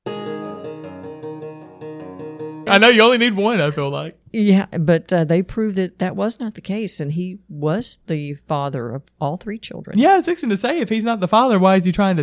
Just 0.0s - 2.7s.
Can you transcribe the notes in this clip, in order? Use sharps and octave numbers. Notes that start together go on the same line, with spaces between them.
D#3 G#3 G#4
D#3
F#2
D#3
F#2
D#3
D#3
D#3
F#2
D#3
F#2
D#3
D#3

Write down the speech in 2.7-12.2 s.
I know you only need one, I feel like. Yeah, but uh, they proved that that was not the case, and he was the father of all three children. Yeah, it's fixing to say if he's not the father, why is he trying to